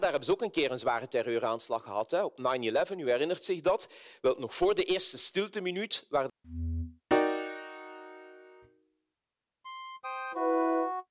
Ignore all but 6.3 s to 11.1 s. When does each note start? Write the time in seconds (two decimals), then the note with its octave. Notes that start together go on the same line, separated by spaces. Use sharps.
6.46 E2
7.11 D#4 F#4 A#4 D5 G5
9.65 C6
10.04 C5 G5 D#6
10.35 E4 F#4 B4